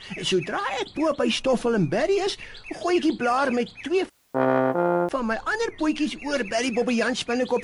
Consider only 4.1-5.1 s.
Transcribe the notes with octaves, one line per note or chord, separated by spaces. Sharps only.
C3
F3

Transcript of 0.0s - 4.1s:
En sodra ek bo by Stoffel en Berry is, gooi ek die blaar met twee